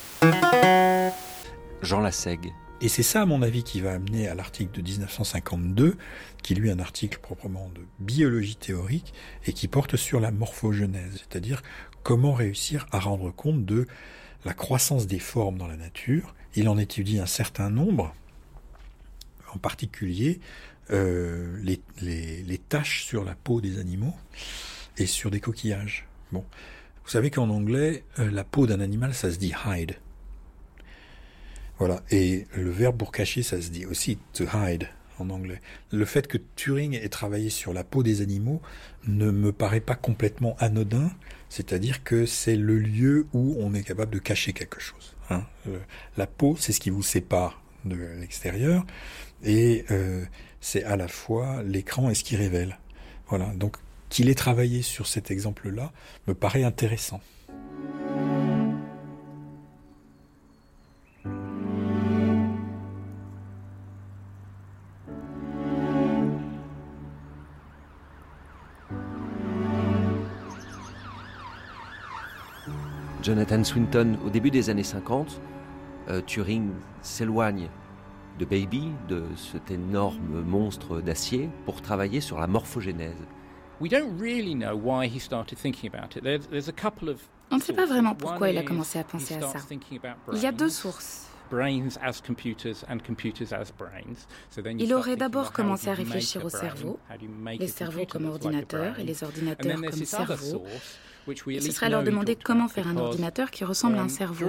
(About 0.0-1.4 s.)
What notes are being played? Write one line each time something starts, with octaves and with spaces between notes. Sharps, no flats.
E3
F#3
F4
B3
F#3